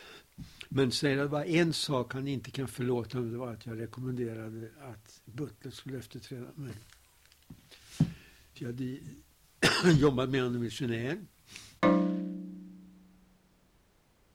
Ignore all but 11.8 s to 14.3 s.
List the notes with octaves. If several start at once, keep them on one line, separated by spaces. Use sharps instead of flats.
F#3 G#3 D4 E4 C5 D5